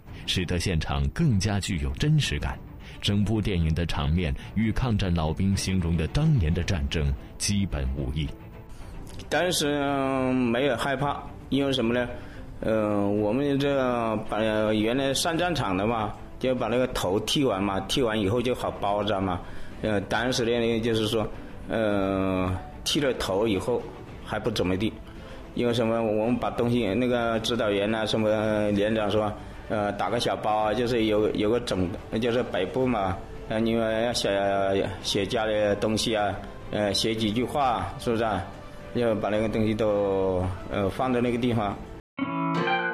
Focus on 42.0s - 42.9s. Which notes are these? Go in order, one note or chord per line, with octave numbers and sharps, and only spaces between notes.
E3 C#4
F3 A#3
G5
F#6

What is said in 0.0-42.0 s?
使得现场更加具有真实感，整部电影的场面与抗战老兵形容的当年的战争基本无异。当时没有害怕，因为什么呢？呃，我们这把原来上战场的嘛，就把那个头剃完嘛，剃完以后就好包扎嘛。呃，当时呢，就是说，呃，剃了头以后还不怎么地，因为什么？我们把东西那个指导员呐，什么连长说。呃，打个小包啊，就是有有个总，就是北部嘛，呃，因为要写写家的东西啊，呃，写几句话，是不是啊？要把那个东西都呃放在那个地方，